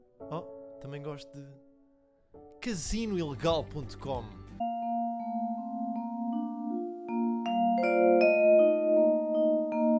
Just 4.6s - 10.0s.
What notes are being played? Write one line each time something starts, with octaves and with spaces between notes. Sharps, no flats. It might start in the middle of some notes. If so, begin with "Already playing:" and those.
Already playing: A#3 F5
A#3
A3
C4
A#3
D4
F4
A#3
G3 F5
C5
F4 D5
A3 D#5
D#4
A#3
D#4
A#3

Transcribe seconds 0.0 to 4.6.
oh, também gosto de casinoilegal.com